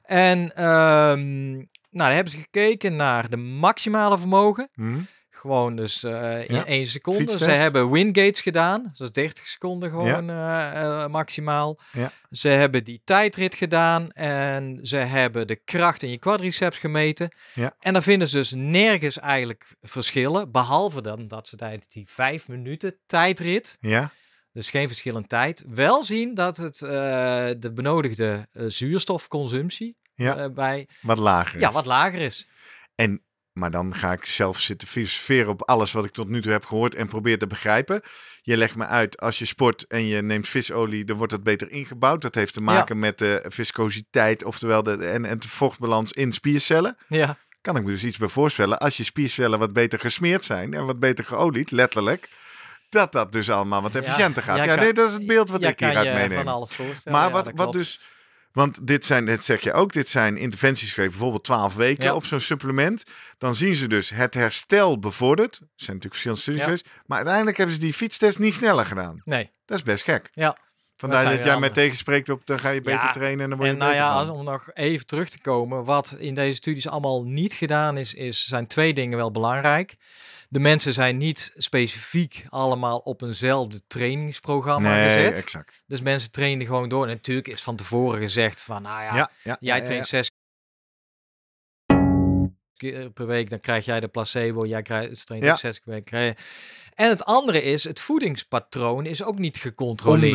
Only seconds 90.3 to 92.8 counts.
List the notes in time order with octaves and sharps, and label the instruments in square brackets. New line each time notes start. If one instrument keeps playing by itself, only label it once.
[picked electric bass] F#1 C2 F#2 C#4